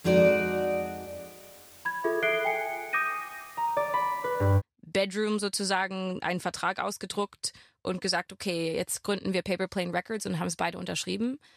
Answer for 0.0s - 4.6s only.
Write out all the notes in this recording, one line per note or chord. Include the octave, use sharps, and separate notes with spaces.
F2 G#3 D#4 F#4 D5 D#5
B5 G#6
F4 G#4 A4 E5
A4 E5 F#6 C7 D7 G7
G5 G#5 C#7
D6 D#6 G6 A#6 D#7
A#5
D5
B5
B4
G2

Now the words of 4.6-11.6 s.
Bedroom sozusagen einen Vertrag ausgedruckt und gesagt, okay, jetzt gründen wir Paper Plane Records und haben es beide unterschrieben.